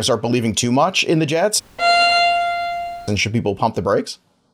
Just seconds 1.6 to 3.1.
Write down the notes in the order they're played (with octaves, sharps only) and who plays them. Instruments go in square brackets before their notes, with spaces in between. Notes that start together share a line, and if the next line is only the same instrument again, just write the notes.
[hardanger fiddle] F5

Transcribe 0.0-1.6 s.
going to start believing too much in the Jets?